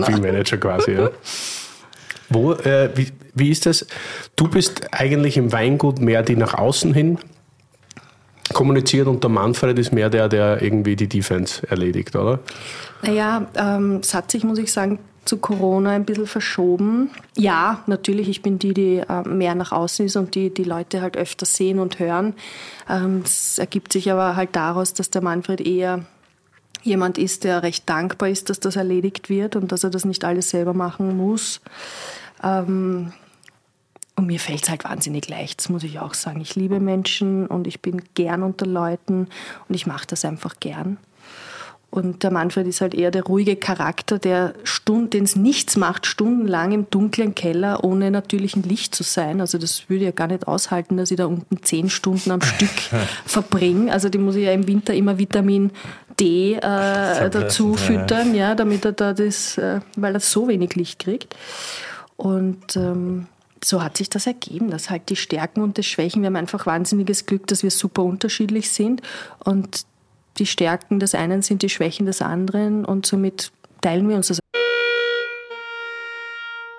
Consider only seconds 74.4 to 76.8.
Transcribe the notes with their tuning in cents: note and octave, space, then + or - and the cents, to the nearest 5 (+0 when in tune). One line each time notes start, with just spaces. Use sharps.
A#4 +40
A#4 +0